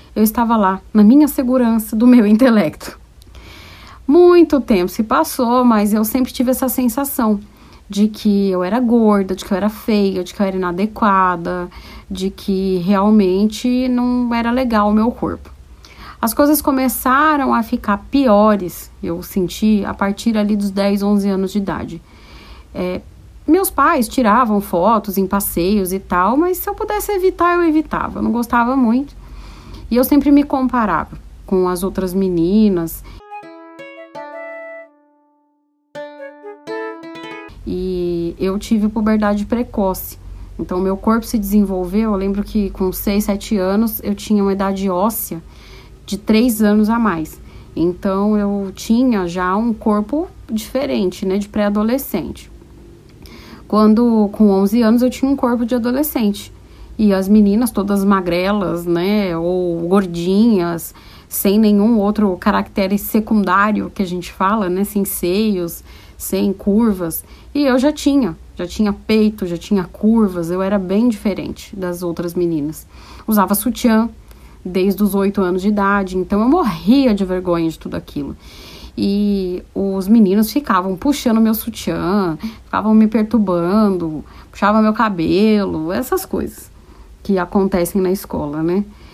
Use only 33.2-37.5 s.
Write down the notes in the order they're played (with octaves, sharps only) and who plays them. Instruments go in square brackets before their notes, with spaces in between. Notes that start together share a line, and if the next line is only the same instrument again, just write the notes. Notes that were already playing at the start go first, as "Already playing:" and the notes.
Already playing: [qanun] G#4
[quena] G#5
[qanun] E4
C#5
[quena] E5
[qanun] D4 [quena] E5
[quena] E5
[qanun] D4 [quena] D5
[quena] C#5
G#4
[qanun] E4 [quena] A4
[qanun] E4
B4
A4
G#4